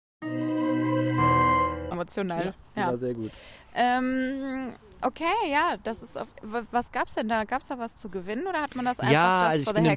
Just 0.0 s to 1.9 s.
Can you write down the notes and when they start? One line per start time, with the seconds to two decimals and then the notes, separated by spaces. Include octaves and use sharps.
0.22 B2 D#4 C5 B5
1.18 E2 C6